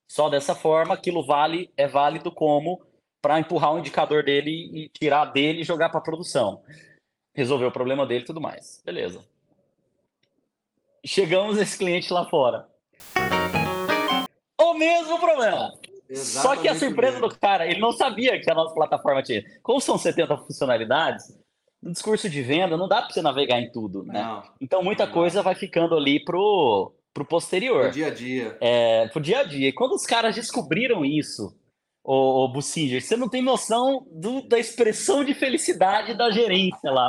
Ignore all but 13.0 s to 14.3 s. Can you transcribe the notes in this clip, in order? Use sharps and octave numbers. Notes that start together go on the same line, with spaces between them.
C2 F#4
F2 F#3 D#4 A#4
F2 A2 D#3 G#5
F#3
D4 D#4 G#4 A#4 D5
F#3 C4 F#5 C6